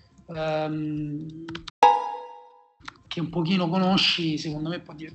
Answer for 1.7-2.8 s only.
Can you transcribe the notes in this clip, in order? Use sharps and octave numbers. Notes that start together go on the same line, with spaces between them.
B4 G#5 A#5